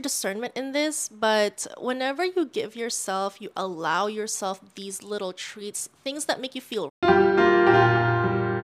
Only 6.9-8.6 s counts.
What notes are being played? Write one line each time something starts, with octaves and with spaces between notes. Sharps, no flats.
F4
G3 G4
A#3 F4
A#2 G4
F4
G4
A#2
G3